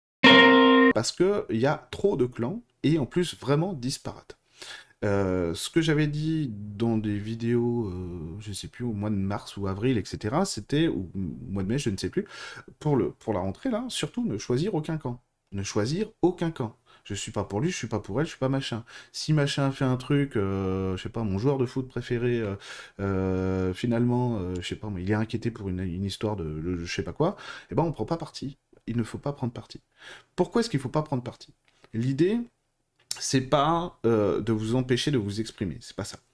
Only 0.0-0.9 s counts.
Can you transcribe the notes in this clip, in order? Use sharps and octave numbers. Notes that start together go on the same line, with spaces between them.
C4 A#4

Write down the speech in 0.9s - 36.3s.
Parce qu'il y a trop de clans, et en plus vraiment disparates. Euh, ce que j'avais dit dans des vidéos, euh, je ne sais plus, au mois de mars ou avril, etc., c'était, au mois de mai, je ne sais plus, pour, la rentrée, là, surtout ne choisir aucun camp. Ne choisir aucun camp. Je suis pas pour lui, je suis pas pour elle, je suis pas machin. Si machin fait un truc, euh, je sais pas, mon joueur de foot préféré, finalement, je sais pas, il est inquiété pour une, histoire de, de, je sais pas quoi, eh ben on prend pas parti. Il ne faut pas prendre parti. Pourquoi est-ce qu'il faut pas prendre parti? L'idée, c'est pas euh, de vous empêcher de vous exprimer, c'est pas ça.